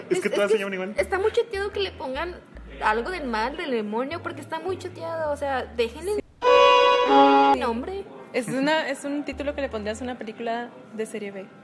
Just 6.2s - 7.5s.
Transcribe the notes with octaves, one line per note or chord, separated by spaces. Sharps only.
B4 C#5
C#4 G#4